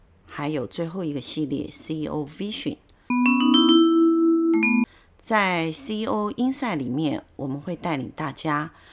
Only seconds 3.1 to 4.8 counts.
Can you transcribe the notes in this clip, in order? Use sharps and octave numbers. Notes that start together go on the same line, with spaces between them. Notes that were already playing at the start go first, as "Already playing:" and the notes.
Already playing: B3
C#4
D#4
E4
E4
A3
B3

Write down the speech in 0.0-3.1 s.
还有最后一个系列 CEO Vision。